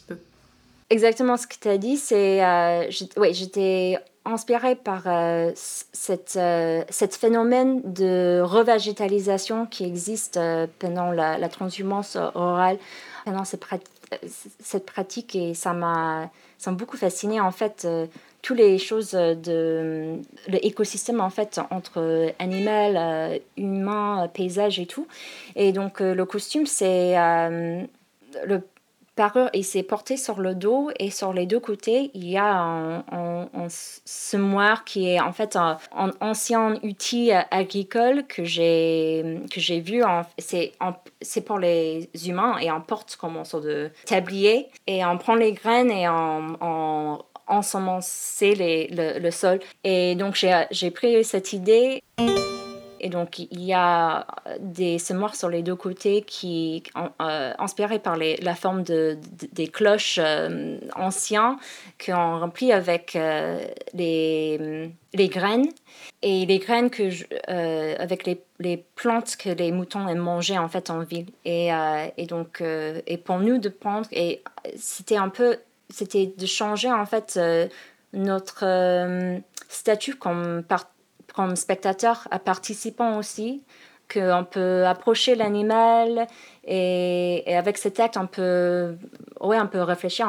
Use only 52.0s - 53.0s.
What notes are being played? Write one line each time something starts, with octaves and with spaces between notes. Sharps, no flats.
A#3
G4
D5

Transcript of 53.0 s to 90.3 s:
et donc il y a des semoirs sur les deux côtés qui euh, inspirés par les, la forme de, des cloches euh, anciens qu'on remplit avec euh, les, les graines et les graines que euh, avec les, les, plantes que les moutons aiment manger en fait en ville et, et donc et pour nous de prendre et c'était un peu c'était de changer en fait notre euh, statut comme, spectateur à participant aussi, qu'on peut approcher l'animal et, avec cet acte on peut, ouais, on peut réfléchir